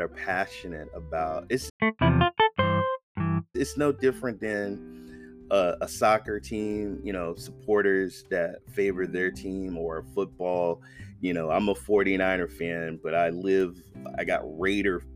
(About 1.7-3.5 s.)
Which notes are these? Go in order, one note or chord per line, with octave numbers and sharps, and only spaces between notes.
A3
E2 C3 F3 E4
F4
A4
G2 E3 C5
G2 E3